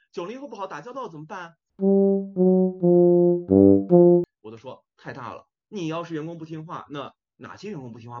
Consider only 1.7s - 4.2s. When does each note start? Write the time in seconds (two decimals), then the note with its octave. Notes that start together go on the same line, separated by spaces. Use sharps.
1.82 G3
2.37 F#3
2.83 F3
3.50 G2
3.91 F3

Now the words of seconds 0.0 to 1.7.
九零后不好打交道怎么办？